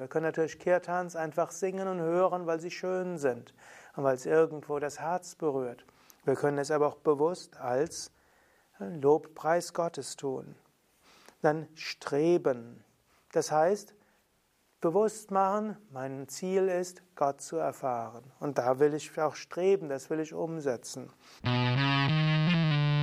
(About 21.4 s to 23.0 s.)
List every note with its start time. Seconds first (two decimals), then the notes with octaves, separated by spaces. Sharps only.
21.45 B2
21.77 C#3
22.09 D#3
22.47 F3
22.54 E3
22.63 D#3
22.71 D3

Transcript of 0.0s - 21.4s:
Wir können natürlich Kirtans einfach singen und hören, weil sie schön sind und weil es irgendwo das Herz berührt. Wir können es aber auch bewusst als Lobpreis Gottes tun. Dann streben. Das heißt, bewusst machen, mein Ziel ist, Gott zu erfahren. Und da will ich auch streben, das will ich umsetzen.